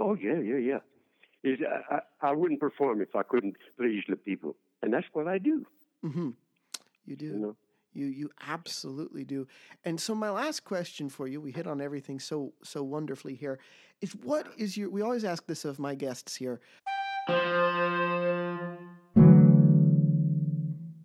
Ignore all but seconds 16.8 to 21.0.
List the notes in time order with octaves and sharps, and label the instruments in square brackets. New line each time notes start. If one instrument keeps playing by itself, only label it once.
[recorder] G5
[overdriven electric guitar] F3 [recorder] C5
[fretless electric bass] D3 E3 F#3 A3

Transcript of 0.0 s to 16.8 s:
Oh, yeah, yeah, yeah. Is I, I wouldn't perform if I couldn't please the people, and that's what I do. Mm-hmm. you do. You know. You you absolutely do. And so my last question for you, we hit on everything so so wonderfully here, is what is your we always ask this of my guests here.